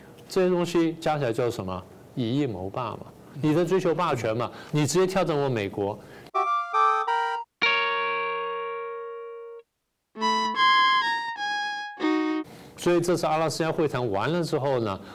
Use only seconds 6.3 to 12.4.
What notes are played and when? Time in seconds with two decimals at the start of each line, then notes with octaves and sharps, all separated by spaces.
6.35 F#4 G4 E5 D6
6.46 F5
6.73 A4 G5 D6 D#6
7.07 A#4 G5 A#5 B5
7.63 A#4 C#5
10.17 A3 B5
10.56 C6 G#6
11.04 A#5
11.38 G#5
11.99 D#4 F#4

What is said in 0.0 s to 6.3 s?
这些东西加起来叫什么？以义谋霸嘛，你在追求霸权嘛，你直接挑战我美国，